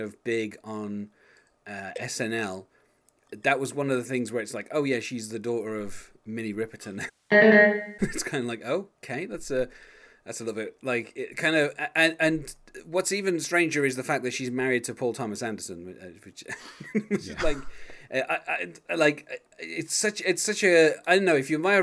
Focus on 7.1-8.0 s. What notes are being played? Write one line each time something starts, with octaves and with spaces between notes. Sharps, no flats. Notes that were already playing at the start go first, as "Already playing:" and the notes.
G#3
A3
G#3